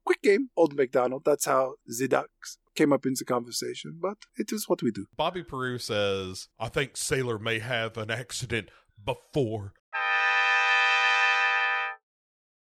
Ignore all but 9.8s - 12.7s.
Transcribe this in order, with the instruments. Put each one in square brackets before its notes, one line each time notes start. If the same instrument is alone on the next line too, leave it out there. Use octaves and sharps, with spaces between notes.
[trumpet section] A4 B4 D#5 G5 A5